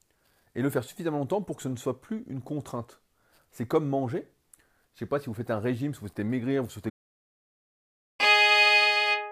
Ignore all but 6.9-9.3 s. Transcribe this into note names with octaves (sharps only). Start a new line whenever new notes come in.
G#4 D#5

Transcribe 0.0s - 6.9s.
Et le faire suffisamment longtemps pour que ce ne soit plus une contrainte. C'est comme manger. Je ne sais pas si vous faites un régime, si vous souhaitez maigrir, vous souhaitez